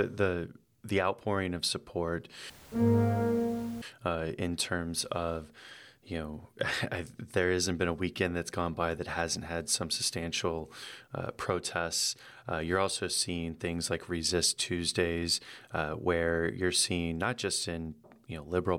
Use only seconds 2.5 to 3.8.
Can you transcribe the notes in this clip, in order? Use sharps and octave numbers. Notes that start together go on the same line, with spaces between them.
G#2 A#3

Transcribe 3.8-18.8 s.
uh, in terms of you know, I, there hasn't been a weekend that's gone by that hasn't had some substantial uh, protests. Uh, you're also seeing things like Resist Tuesdays, uh, where you're seeing not just in you know liberal